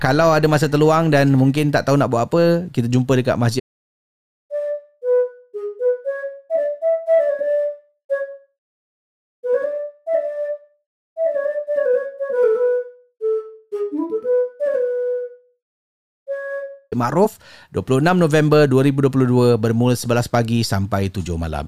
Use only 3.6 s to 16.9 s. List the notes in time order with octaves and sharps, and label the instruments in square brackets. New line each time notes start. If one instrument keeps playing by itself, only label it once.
[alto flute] D5
B4
G#4
B4
C#5
E5
D5
E5
E5
D5
C#5
D5
C#5
B4
C#5
D5
E5
D5
E5
D5
C#5
D5
D5
C#5
B4
C#5
C#5
B4
A4
B4
A4
G#4
D4
E4
A4
B4
D5
C#5
B4
C#5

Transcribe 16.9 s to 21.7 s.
Ma'ruf 26 November 2022 bermula 11 pagi sampai 7 malam.